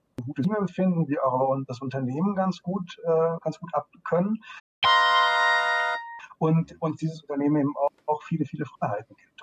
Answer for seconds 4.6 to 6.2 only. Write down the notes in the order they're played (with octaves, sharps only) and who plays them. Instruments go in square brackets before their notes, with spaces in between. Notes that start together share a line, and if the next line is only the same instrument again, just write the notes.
[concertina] B4 D#5 F5 [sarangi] A#5 [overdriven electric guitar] C6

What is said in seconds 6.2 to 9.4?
und uns dieses Unternehmen eben auch, auch viele, viele Freiheiten gibt.